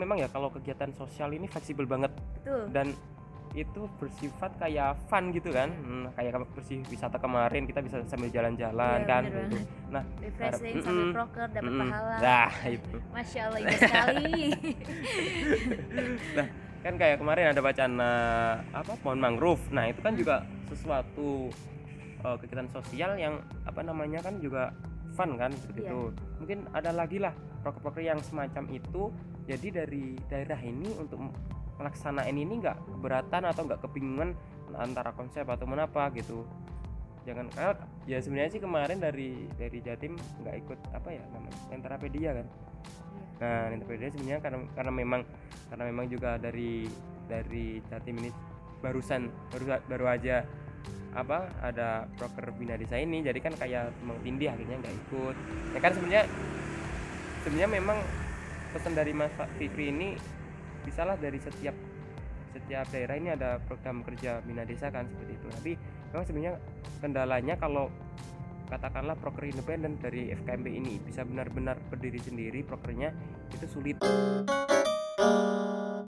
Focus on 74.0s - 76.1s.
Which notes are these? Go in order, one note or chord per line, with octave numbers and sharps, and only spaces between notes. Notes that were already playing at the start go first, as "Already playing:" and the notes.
C2 G#4 C5
C#4 F#5
C#4 D4 E4 G4 C#5
D#5 D6
G3 G#3 A#3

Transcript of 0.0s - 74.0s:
memang ya kalau kegiatan sosial ini fleksibel banget. Betul. dan itu bersifat kayak fun gitu kan. Hmm, kayak bersih wisata kemarin kita bisa sambil jalan-jalan Iya, kan bener gitu. banget. nah refreshing harap- sambil proker dapat mm-mm. pahala. Nah itu. Masya allah indah sekali. Nah kan kayak kemarin ada wacana apa pohon mangrove. Nah itu kan juga sesuatu uh, kegiatan sosial yang apa namanya kan juga fun kan seperti Iya. itu mungkin ada lagi lah proker-proker yang semacam itu. Jadi dari daerah ini untuk melaksanain ini nggak keberatan atau nggak kebingungan antara konsep atau apa gitu. Jangan kayak ya sebenarnya sih kemarin dari dari Jatim nggak ikut apa ya namanya Entrapedia kan. Nah, Nintendopedia sebenarnya karena karena memang karena memang juga dari dari Jatim ini barusan baru baru aja apa ada proker bina desa ini. Jadi kan kayak memang tindih akhirnya nggak ikut. Ya kan sebenarnya sebenarnya memang pesan dari Mas Fikri ini bisalah dari setiap setiap daerah ini ada program kerja bina desa kan seperti itu. Tapi memang sebenarnya kendalanya kalau katakanlah proker independen dari FKMB ini bisa benar-benar berdiri sendiri prokernya itu sulit